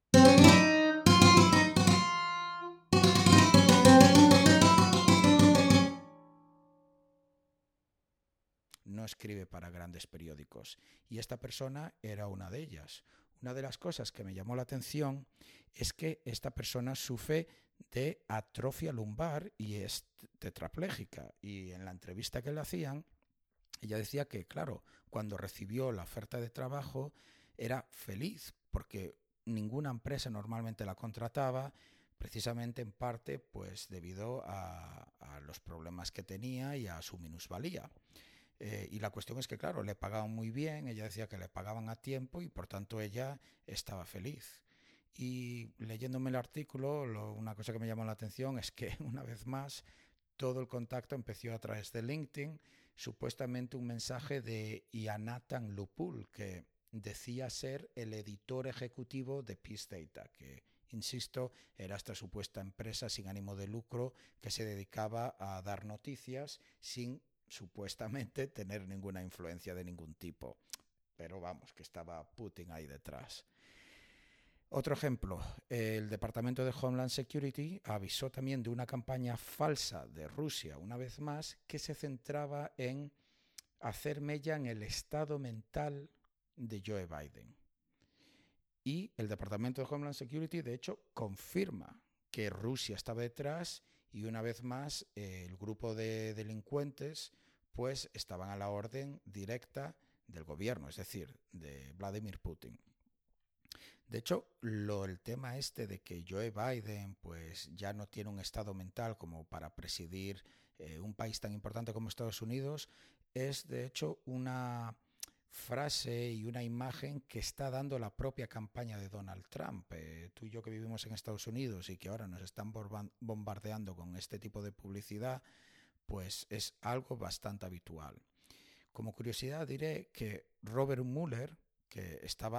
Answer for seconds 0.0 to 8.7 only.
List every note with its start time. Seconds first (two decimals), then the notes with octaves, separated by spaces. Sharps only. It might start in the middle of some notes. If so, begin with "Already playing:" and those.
0.14 C4
0.25 C#4
0.38 D4
0.44 E4
0.48 D#4
1.06 F4
1.21 F4
1.37 E4
1.52 D#4
1.76 F#4
1.87 F4
2.93 F#4
3.03 F4
3.15 F#4
3.26 F4
3.32 D#4
3.38 E4
3.54 C#4
3.69 B3
3.85 C4
4.00 C#4
4.15 D4
4.31 C#4
4.46 D#4
4.61 E4
4.78 F#4
4.93 F4
5.08 E4
5.24 D4
5.39 D4
5.55 C#4
5.70 C#4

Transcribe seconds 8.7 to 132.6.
no escribe para grandes periódicos. Y esta persona era una de ellas. Una de las cosas que me llamó la atención es que esta persona sufre de atrofia lumbar y es tetraplégica. Y en la entrevista que le hacían, ella decía que, claro, cuando recibió la oferta de trabajo era feliz porque ninguna empresa normalmente la contrataba, precisamente en parte pues debido a, los problemas que tenía y a su minusvalía. Eh, y la cuestión es que, claro, le pagaban muy bien, ella decía que le pagaban a tiempo y por tanto ella estaba feliz. Y leyéndome el artículo, una cosa que me llamó la atención es que, una vez más, todo el contacto empezó a través de LinkedIn, supuestamente un mensaje de Ianathan Lupul, que decía ser el editor ejecutivo de Peace Data, que, insisto, era esta supuesta empresa sin ánimo de lucro que se dedicaba a dar noticias sin supuestamente tener ninguna influencia de ningún tipo. Pero vamos, que estaba Putin ahí detrás. Otro ejemplo, el Departamento de Homeland Security avisó también de una campaña falsa de Rusia, una vez más, que se centraba en hacer mella en el estado mental de Joe Biden. Y el Departamento de Homeland Security, de hecho, confirma que Rusia estaba detrás y una vez más el grupo de delincuentes pues estaban a la orden directa del gobierno, es decir, de Vladimir Putin. De hecho, lo, el tema este de que Joe Biden pues ya no tiene un estado mental como para presidir eh, un país tan importante como Estados Unidos es de hecho una frase y una imagen que está dando la propia campaña de Donald Trump. Eh, tú y yo que vivimos en Estados Unidos y que ahora nos están bombardeando con este tipo de publicidad, pues es algo bastante habitual. Como curiosidad diré que Robert Mueller, que estaba